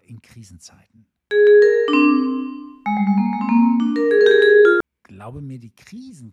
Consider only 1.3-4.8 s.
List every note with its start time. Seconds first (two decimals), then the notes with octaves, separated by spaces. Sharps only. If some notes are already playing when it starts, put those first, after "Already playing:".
1.31 G#4
1.47 G#4
1.62 A#4
1.88 D4
1.93 C4
2.86 G#3
2.97 G3
3.07 G#3
3.18 A#3
3.33 G#3
3.41 C4
3.49 A#3
3.80 D4
3.96 A#4
4.11 G#4
4.21 A#4
4.26 G4
4.31 G#4
4.42 G#4
4.65 F4